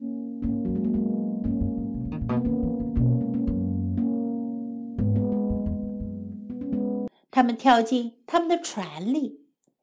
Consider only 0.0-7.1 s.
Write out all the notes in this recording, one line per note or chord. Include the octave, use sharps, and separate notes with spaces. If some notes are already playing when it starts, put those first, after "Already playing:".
Already playing: A#3 C#4
G#2 A#3 C#4
F#2 F#3
G#3
A#3
E2 G#3 B3
G#2 A#3 C#4
F#2
G#2
B2
E3
D#3
A#2
B2 A#3
B3
D#3 A#3 C#4
E3
D#3
B2 A#3 C#4
G#3 B3
A#3 C#4
F#2
A#3 C#4
G#2 G#3 B3
G#3 B3
G#3
F#2
E2
F#2
F#2
B3
C#4
G#3 B3